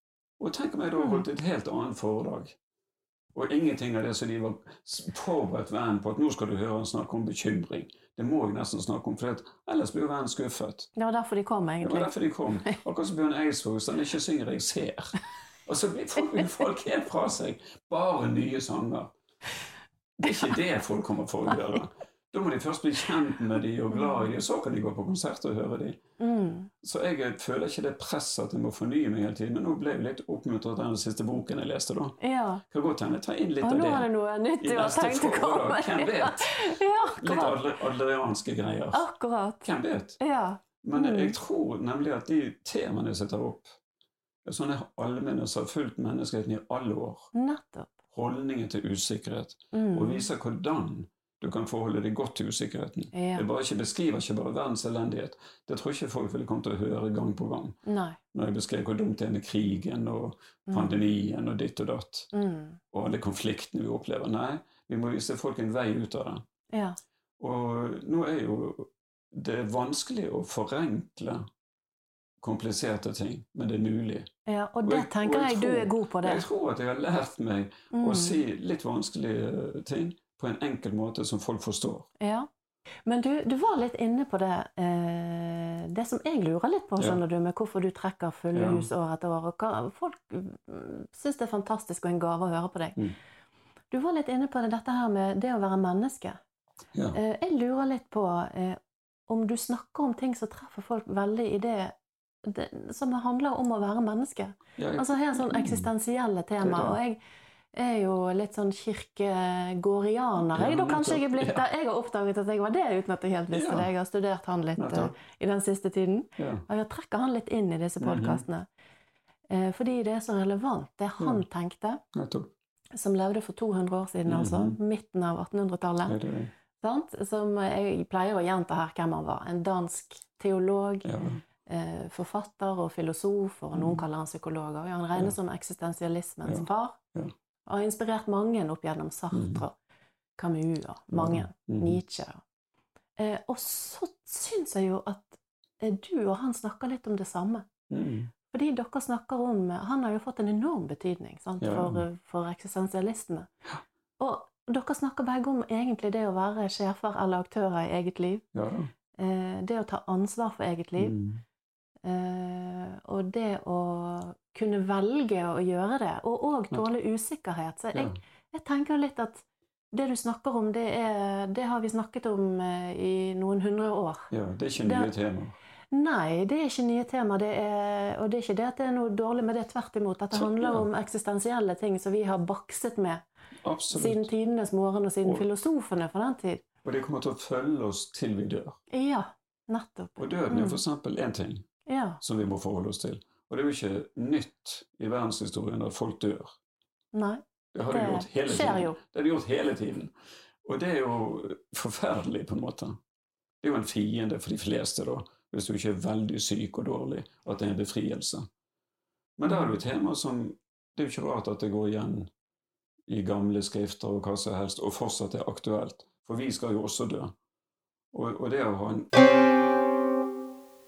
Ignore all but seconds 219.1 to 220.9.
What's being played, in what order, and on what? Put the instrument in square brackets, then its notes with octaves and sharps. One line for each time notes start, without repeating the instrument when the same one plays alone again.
[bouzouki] C4 C#4 G4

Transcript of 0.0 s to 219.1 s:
Og tenk om jeg da holdt et helt annet foredrag. Og ingenting av det som de var forberedt vennen på at nå skal du høre han snakke om bekymring. Det må jeg nesten snakke om, for ellers blir jo vennen skuffet. Det var derfor de kom, Det var derfor de kom. Akkurat som Bjørn Eidsvåg, så han ikke synger 'Jeg ser'. Og så blir folk helt fra seg. Bare nye sanger. Det er ikke det folk kommer for å gjøre. Da må de først bli kjent med de og glad i de, og så kan de gå på konsert og høre de. Mm. Så jeg føler ikke det presset at jeg må fornye meg hele tiden. Men nå ble jeg litt oppmuntret av den siste boken jeg leste. da. Ja. Kan godt hende tar inn litt av nå er det det noe nytt du har tenkt å komme. Hvem vet? Ja, Litt adler, adlerianske greier. Akkurat. Hvem vet? Ja. Men Mm. jeg tror nemlig at de temaene jeg tar opp, er sånne allmenne som har fulgt menneskeheten i alle år. Nettopp. Holdningen til usikkerhet. Mm. Og viser hvordan du kan forholde deg godt til usikkerheten. Ja. Bare ikke beskriver ikke bare verdens elendighet. Det tror jeg ikke folk ville komme til å høre gang på gang. Nei. Når jeg beskrev hvor dumt det er med krigen og pandemien og ditt og datt. Mm. Og alle konfliktene vi opplever. Nei, vi må vise folk en vei ut av det. Ja. Og nå er jo det vanskelig å forenkle kompliserte ting, men det er mulig. ja. Og Og det jeg- tenker og jeg jeg du er god på, det. Jeg tror at jeg har lært meg Mm. å si litt vanskelige ting på en enkel måte som folk forstår. Ja. Men du, du var litt inne på det eh, Det som jeg lurer litt på, Ja. skjønner du, med hvorfor du trekker fulle Ja. hus år etter år. Og hva, folk mm, syns det er fantastisk og en gave å høre på deg. Mm. Du var litt inne på det, dette her med det å være menneske. Ja. Eh, jeg lurer litt på eh, om du snakker om ting som treffer folk veldig i det, det som handler om å være menneske. Jeg, Altså helt sånn eksistensielle tema. Det er det. Og jeg er jo litt sånn kirkegårdianer. Da Ja, kanskje jeg er blitt ja. Jeg har oppdaget at jeg var det uten at jeg helt visste Ja. det. Jeg har studert han litt Nettopp. eh, i den siste tiden. ja. Og jeg trekker han litt inn i disse Mhm. podkastene. Eh, fordi det er så relevant, det han tenkte, som levde for 200 år siden, altså. Mhm. Midten av 1800-tallet. Er det det? Sant? Som jeg pleier å gjenta her hvem han var. En dansk teolog, Ja. eh, forfatter og filosof, og noen kaller han psykolog. Og han regnes som eksistensialismens Ja. far. Ja. Og har inspirert mange opp gjennom Sartre, og Camus og mange. Mhm. Nietzsche. Eh, og så syns jeg jo at eh, du og han snakker litt om det samme. Mm. Fordi dere snakker om Han har jo fått en enorm betydning sant, for, for eksistensialistene. Og dere snakker begge om egentlig det å være sjefer eller aktører i eget liv. Ja. Eh, det å ta ansvar for eget liv. Mm. Eh, og det å kunne velge å gjøre det. Og òg tåle usikkerhet. Så jeg, jeg tenker litt at det du snakker om, det, er, det har vi snakket om eh, i noen hundre år. ja. Det er ikke Det- nye temaer. Nei, det er ikke nye tema. Det er, og det er ikke det at det er noe dårlig med det. Tvert imot. At det handler ja. om eksistensielle ting som vi har bakset med Absolutt. siden tidenes morgen og siden Og- filosofene for den tid. Og det kommer til å følge oss til vi dør. Ja, nettopp. Og døden er Mm. for eksempel én ting Ja. som vi må forholde oss til. Og det er jo ikke nytt i verdenshistorien at folk dør. Nei, Det har de det gjort hele skjer tiden. jo. Det har de gjort hele tiden. Og det er jo forferdelig, på en måte. Det er jo en fiende for de fleste, da, hvis du ikke er veldig syk og dårlig, at det er en befrielse. Men da er det jo et tema som Det er jo ikke rart at det går igjen i gamle skrifter og hva som helst, og fortsatt er aktuelt. For vi skal jo også dø. Og, og det å,